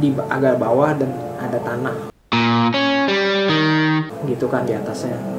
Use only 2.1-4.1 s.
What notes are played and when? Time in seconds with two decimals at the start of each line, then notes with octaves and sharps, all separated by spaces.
2.33 A#2
2.74 C#4
3.08 G3
3.49 D#3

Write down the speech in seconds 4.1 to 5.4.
gitu kan di atasnya